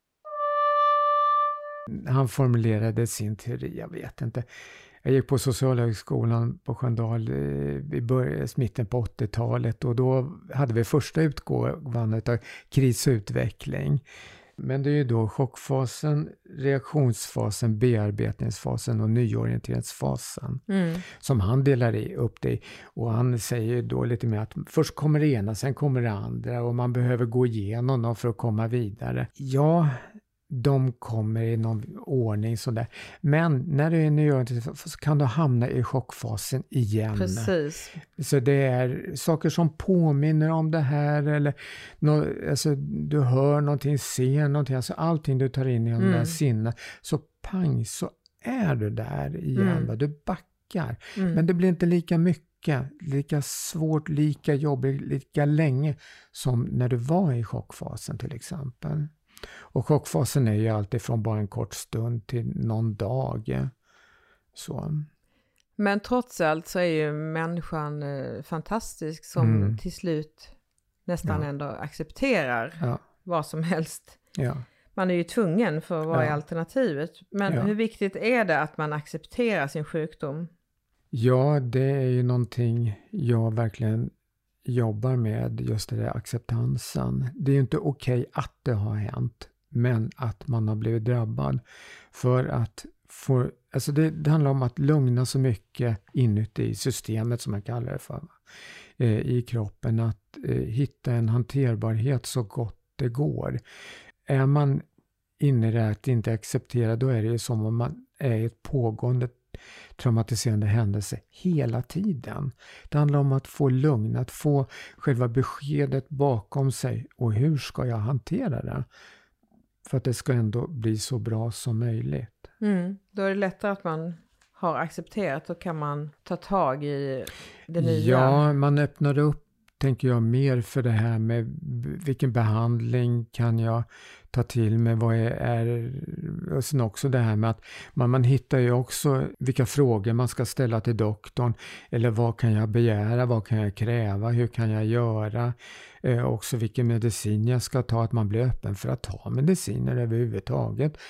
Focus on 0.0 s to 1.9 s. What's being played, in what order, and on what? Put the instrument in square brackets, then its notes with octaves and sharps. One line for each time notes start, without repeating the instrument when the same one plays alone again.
[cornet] D5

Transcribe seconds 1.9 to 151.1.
Han formulerade sin teori, jag vet inte. Jag gick på Socialhögskolan på Sköndal i början, mitten på 80-talet och då hade vi första utgåvan av kris och utveckling. Men det är ju då chockfasen, reaktionsfasen, bearbetningsfasen och nyorienteringsfasen mm. som han delar upp det i. Och han säger då lite mer att först kommer det ena, sen kommer det andra och man behöver gå igenom dem för att komma vidare. Ja, de kommer i någon ordning sådär. Men när du är nyorienterad så kan du hamna i chockfasen igen. Precis. Så det är saker som påminner om det här eller no, alltså, du hör någonting, ser någonting, alltså allting du tar in i mm. där sinnen. Så pang så är du där igen. Mm. Du backar. Mm. Men det blir inte lika mycket, lika svårt, lika jobbigt, lika länge som när du var i chockfasen till exempel. Och chockfasen är ju alltid från bara en kort stund till någon dag. Så. Men trots allt så är ju människan eh, fantastisk som mm. till slut nästan ja. ändå accepterar ja. vad som helst. Ja. Man är ju tvungen för vad är alternativet? Men hur viktigt är det att man accepterar sin sjukdom? Ja, det är ju någonting jag verkligen jobbar med just det där acceptansen. Det är ju inte okej okay att det har hänt, men att man har blivit drabbad. För att få, alltså det, det handlar om att lugna så mycket inuti systemet, som man kallar det för, eh, i kroppen. Att eh, hitta en hanterbarhet så gott det går. Är man inne i det att inte acceptera, då är det ju som om man är i ett pågående traumatiserande händelse hela tiden. Det handlar om att få lugn, att få själva beskedet bakom sig och hur ska jag hantera det? För att det ska ändå bli så bra som möjligt. Mm. Då är det lättare att man har accepterat och kan man ta tag i det nya. Ja, man öppnar upp tänker jag mer för det här med vilken behandling kan jag ta till mig? Vad är, är och sen också det här med att man, man hittar ju också vilka frågor man ska ställa till doktorn. Eller vad kan jag begära? Vad kan jag kräva? Hur kan jag göra? Eh, också vilken medicin jag ska ta. Att man blir öppen för att ta mediciner överhuvudtaget.